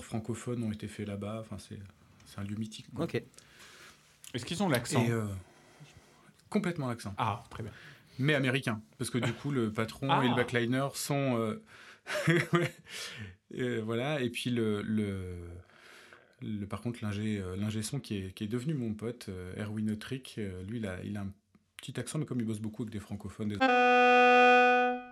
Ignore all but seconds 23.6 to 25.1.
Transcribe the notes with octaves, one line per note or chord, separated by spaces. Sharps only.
C4
B3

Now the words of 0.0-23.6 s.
francophones ont été faits là-bas. Enfin, c'est c'est un lieu mythique. quoi. Ok. Est-ce qu'ils ont l'accent? Et euh, complètement l'accent, Ah, très bien. Mais américain, parce que du coup le patron Ah. et le backliner sont euh. Et voilà. Et puis le, le, le- par contre l'ingé euh, l'ingé son qui est, qui est devenu mon pote euh, Erwin Autric, euh, lui il a, il a un petit accent, mais comme il bosse beaucoup avec des francophones, des